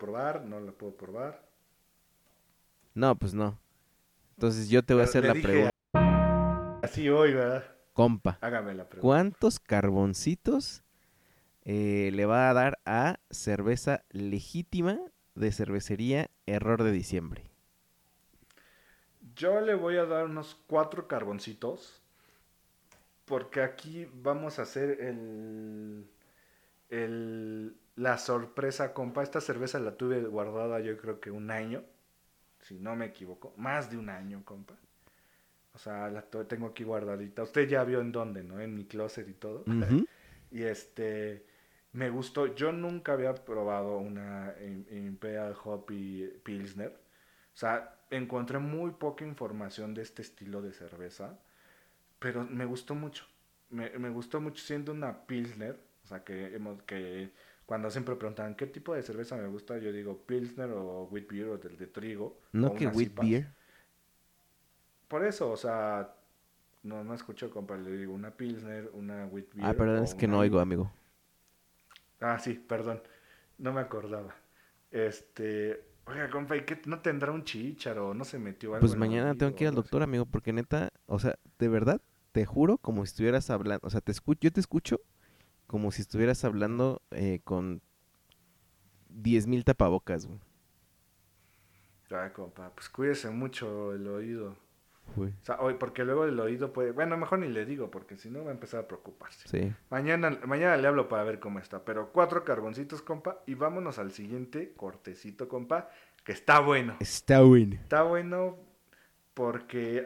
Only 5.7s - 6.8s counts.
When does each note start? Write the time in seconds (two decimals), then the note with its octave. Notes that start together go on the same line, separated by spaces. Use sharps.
5.94 C#2 F3 D#5 A#5 D#6 G6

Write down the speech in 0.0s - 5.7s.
probar? ¿No la puedo probar? No, pues no. Entonces yo te voy a hacer Le la dije pregunta.